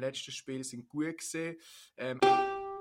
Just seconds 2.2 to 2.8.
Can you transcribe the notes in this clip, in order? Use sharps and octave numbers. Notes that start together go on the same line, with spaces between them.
G4